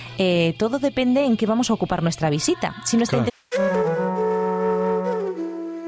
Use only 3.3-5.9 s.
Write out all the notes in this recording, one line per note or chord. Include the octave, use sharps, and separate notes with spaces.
B4
G3 C#5
F#3
A4
E3 B4
F#3
A4
B4
A4
G4
F#4
E4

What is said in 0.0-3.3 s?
eh, todo depende en qué vamos a ocupar nuestra visita. Si nuestra Claro.